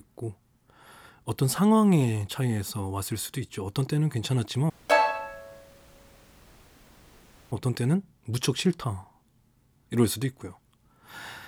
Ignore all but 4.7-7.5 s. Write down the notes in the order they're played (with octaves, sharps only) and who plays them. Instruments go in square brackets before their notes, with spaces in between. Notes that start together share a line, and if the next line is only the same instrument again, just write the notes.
[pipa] C#5 E5 A5